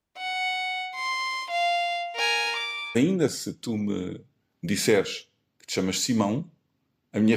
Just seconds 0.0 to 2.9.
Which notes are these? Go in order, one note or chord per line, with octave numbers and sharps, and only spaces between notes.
F#5
C6
F5
A#4 G#5
D6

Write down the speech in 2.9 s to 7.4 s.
ainda, se tu me disseres que te chamas Simão, a minha